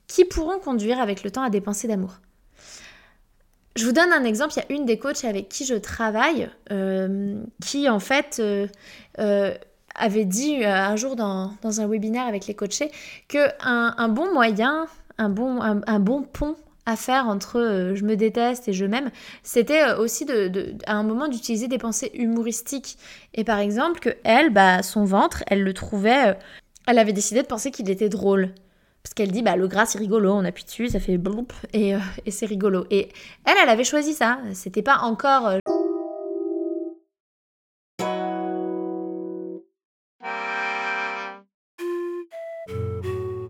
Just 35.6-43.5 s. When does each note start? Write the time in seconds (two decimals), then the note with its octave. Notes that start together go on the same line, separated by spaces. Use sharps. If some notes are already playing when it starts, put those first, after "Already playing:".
35.66 E4 F4 G4 D#5
37.99 F#3 E4 F#4 B4 D#5
40.23 G3 A#3 C4
41.79 F4
42.32 E5
42.68 F#2 A#2 A4
43.03 A2 F#4